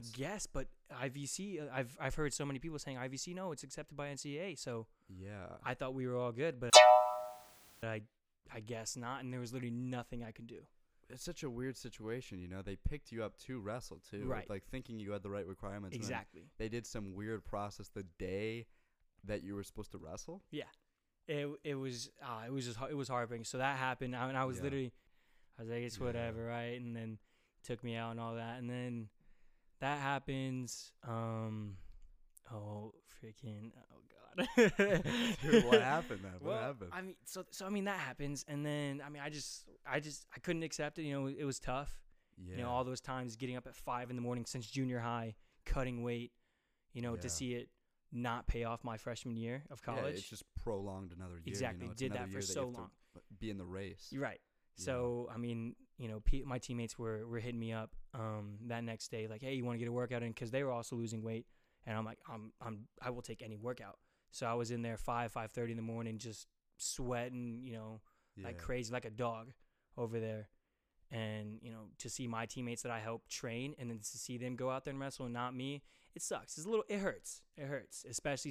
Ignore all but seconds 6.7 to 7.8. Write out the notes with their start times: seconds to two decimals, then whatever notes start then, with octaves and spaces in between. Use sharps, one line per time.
6.73 D#5 F#5 A5 B5 D6 E6